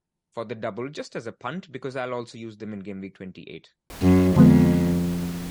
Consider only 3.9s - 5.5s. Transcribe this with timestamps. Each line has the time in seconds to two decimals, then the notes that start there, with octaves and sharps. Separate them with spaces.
4.03 F#2
4.36 F2 D3 F3 G#3 B3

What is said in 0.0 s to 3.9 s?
for the double just as a punt because I'll also use them in game week 28.